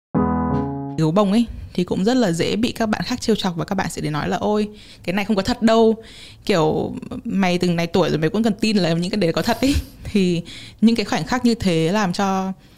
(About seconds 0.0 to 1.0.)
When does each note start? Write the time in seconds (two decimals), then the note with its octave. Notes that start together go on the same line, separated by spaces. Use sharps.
0.15 E2 G#3 B3
0.50 C#3